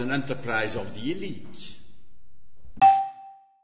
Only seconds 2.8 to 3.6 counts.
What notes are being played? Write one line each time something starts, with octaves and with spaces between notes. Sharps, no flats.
G5